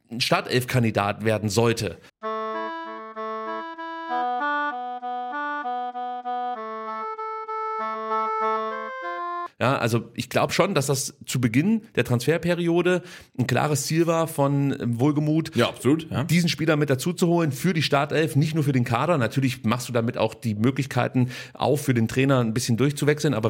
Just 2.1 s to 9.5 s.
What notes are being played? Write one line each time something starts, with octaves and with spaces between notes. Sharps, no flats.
A3
E4
A3
A3
E4
E4
B3
D4
B3
B3
D4
B3
B3
B3
A3
A4
A4
A4
A3
A4
A3
C5
F4